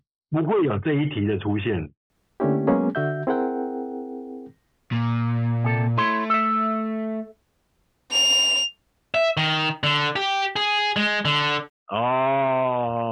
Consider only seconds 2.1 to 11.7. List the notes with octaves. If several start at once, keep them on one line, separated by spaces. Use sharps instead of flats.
D3 A3 A#3 C#4 E4 G4
F#3 G#3 A#3 B3 C#4 G#4
D3 F#4 E5 G6
C4 E4 G#4 A#4 F#5 G5
A#2
C3 A4
A3 E4 C#5 C6
A4 E5
F7
E5
D#3
D3
G4
G#4
G#3
D3